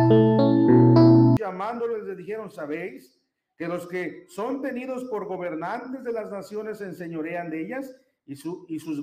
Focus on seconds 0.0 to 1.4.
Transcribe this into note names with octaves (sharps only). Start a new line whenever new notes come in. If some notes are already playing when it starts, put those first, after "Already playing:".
Already playing: B2 E4 A5
A3
C#4
B2
E4